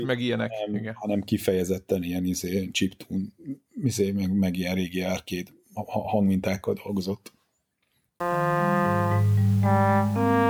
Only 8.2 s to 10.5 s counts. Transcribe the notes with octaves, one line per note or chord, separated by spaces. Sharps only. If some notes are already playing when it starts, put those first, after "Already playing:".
Already playing: F3
D#3
G3
G#2
G#2
G3
G3 G#3
G#3
A#3 C4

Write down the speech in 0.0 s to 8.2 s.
meg ilyenek. Hanem, igen. hanem kifejezetten ilyen izé, chiptune, izé, meg, meg ilyen régi arcade hangmintákkal dolgozott.